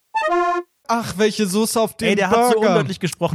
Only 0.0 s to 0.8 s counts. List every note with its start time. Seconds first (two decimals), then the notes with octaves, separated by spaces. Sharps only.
0.15 A5
0.22 D#5
0.29 F4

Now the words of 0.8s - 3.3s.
Ach, welche Soße auf dem Ey, der Burger. hat so undeutlich gesprochen.